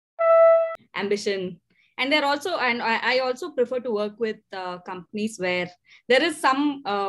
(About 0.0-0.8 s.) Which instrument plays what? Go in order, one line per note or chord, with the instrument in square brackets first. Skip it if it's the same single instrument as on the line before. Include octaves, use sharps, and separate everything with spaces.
[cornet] E5